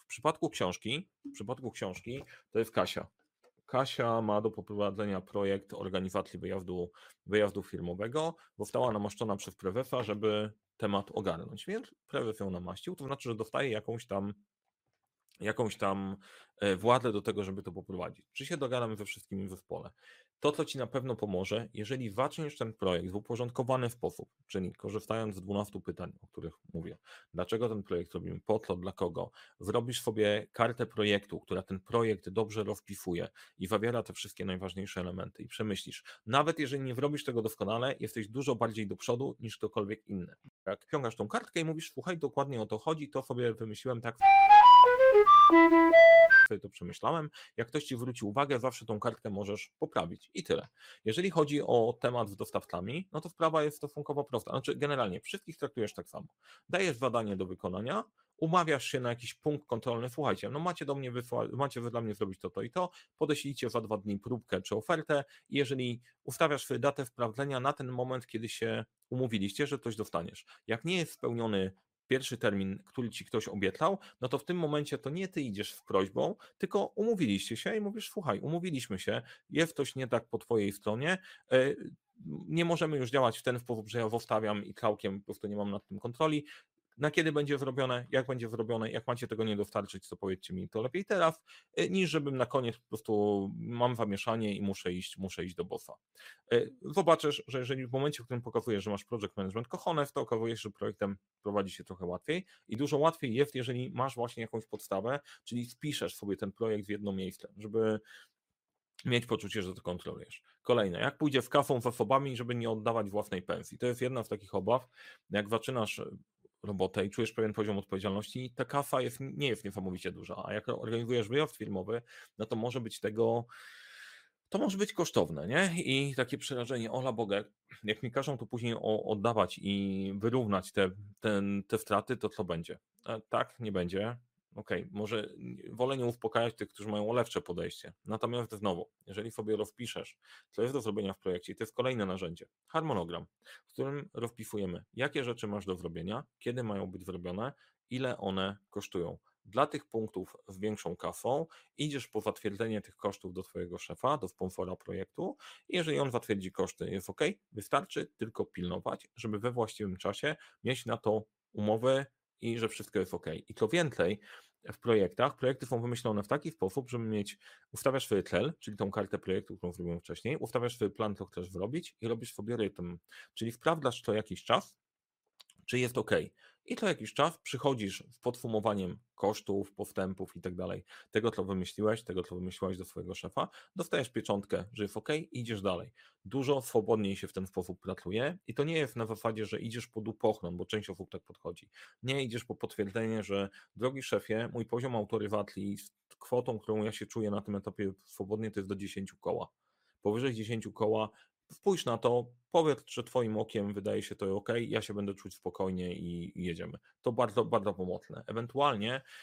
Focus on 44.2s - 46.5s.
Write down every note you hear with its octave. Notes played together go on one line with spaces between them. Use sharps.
G5
G#5
B5
B4
C5
G#4
D6
E4
E4
E5
G6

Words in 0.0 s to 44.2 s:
W przypadku książki, w przypadku książki to jest Kasia. Kasia ma do poprowadzenia projekt organizacji wyjazdu, wyjazdu firmowego. Została namaszczona przez prezesa, żeby temat ogarnąć. Więc prezes ją namaścił, to znaczy, że dostaje jakąś tam jakąś tam e, władzę do tego, żeby to poprowadzić. Czy się dogadamy ze wszystkimi w zespole? To, co Ci na pewno pomoże, jeżeli zaczniesz ten projekt w uporządkowany sposób, czyli korzystając z 12 pytań, o których mówię, dlaczego ten projekt robimy, po co, dla kogo, zrobisz sobie kartę projektu, która ten projekt dobrze rozpisuje i zawiera te wszystkie najważniejsze elementy i przemyślisz. Nawet jeżeli nie zrobisz tego doskonale, jesteś dużo bardziej do przodu niż ktokolwiek inny. Jak ciągasz tą kartkę i mówisz, słuchaj, dokładnie o to chodzi, to sobie wymyśliłem, tak